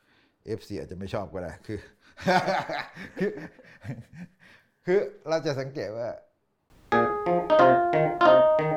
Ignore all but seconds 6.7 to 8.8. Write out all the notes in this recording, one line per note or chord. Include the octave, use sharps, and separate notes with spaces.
A#2 G#4
F3
D#4
C3 F4
D#3
F4
C3 D#4
D#3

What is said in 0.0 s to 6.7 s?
เอฟซีอาจจะไม่ชอบก็ได้คือคือเราจะสังเกตว่า